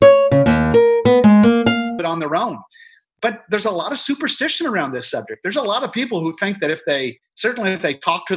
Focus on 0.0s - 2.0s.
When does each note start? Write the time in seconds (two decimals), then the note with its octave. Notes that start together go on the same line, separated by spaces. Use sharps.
0.02 C#5
0.31 C#3
0.46 D#2
0.74 A#4
1.05 B3
1.24 G#3
1.43 A#3
1.66 F5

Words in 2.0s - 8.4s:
it on their own. But there's a lot of superstition around this subject. There's a lot of people who think that if they, certainly if they talk to